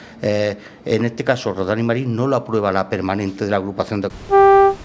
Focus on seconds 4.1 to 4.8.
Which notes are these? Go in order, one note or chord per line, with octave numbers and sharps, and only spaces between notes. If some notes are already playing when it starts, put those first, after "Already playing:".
G4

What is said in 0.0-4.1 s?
en este caso, Rodán y Marín no lo aprueba la permanente de la agrupación de